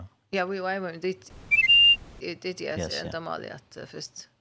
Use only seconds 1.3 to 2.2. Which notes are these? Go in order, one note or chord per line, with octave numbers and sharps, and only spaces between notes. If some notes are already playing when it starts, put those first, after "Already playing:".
D7
E7
C7
F7